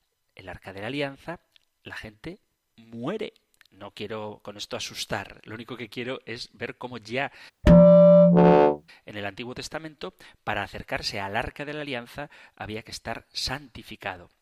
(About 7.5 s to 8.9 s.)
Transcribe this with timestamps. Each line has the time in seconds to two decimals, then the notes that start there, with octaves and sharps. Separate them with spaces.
7.67 F3 D5
8.33 D2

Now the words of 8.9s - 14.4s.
en el Antiguo Testamento, para acercarse al arca de la alianza, había que estar santificado.